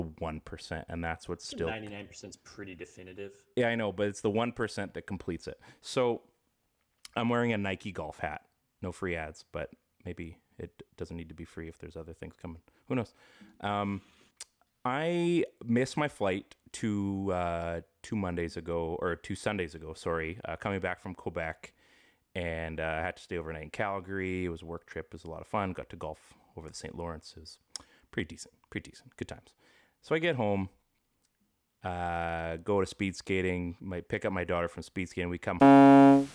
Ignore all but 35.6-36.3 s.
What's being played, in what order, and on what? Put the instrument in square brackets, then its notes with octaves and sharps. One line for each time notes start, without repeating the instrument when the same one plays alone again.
[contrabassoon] C#3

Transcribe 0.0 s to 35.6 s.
one percent, and that's what's still. Ninety nine percent is pretty definitive. Yeah, I know, but it's the one percent that completes it. So, I'm wearing a Nike golf hat. No free ads, but maybe it doesn't need to be free if there's other things coming. Who knows? Um, I missed my flight two uh, two Mondays ago or two Sundays ago. Sorry, uh, coming back from Quebec, and uh, I had to stay overnight in Calgary. It was a work trip. It was a lot of fun. Got to golf over the St. Lawrence. It was pretty decent. Pretty decent. Good times. So I get home, uh, go to speed skating. My pick up my daughter from speed skating. We come